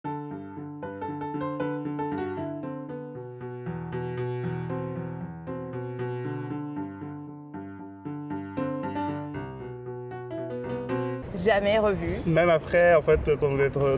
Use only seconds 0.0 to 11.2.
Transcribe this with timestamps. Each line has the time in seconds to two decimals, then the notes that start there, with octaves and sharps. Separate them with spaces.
0.04 D3 A4
0.31 G2
0.57 D3
0.82 G2 B4
1.01 A4
1.08 D3
1.21 A4
1.34 D3
1.41 C5
1.60 D3 B4
1.85 D3
1.99 A4
2.12 G2
2.18 F#4
2.37 D3 E4
2.63 D3 C4
2.88 D3 B3
3.15 B2
3.41 B2
3.66 E2
3.92 B2
4.17 B2
4.44 E2
4.69 B2 C4
4.96 E2
5.21 E2
5.47 B2 C4
5.73 B2
5.99 B2
6.25 D3
6.50 D3
6.76 G2
7.01 D3
7.27 D3
7.54 G2
7.79 G2
8.05 D3
8.30 G2
8.57 D3 C4
8.83 G2
8.95 D4
9.08 D3
9.34 C2
9.60 B2
9.86 B2
10.11 B2 F#4
10.31 E4
10.38 B2
10.50 B3
10.64 C2
10.69 B3
10.89 B2 C4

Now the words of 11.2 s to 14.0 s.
jamais revu. Même après, en fait, quand vous êtes quand